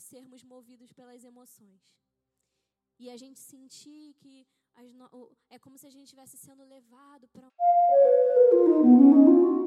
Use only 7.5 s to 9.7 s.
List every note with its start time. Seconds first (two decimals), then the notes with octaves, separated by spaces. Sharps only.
7.59 F5
7.74 F5
7.90 C#5
8.05 B4
8.20 B4
8.36 A#4
8.51 F4
8.66 D#4
8.82 B3
8.96 C#4
9.11 D#4
9.26 F4
9.42 F#4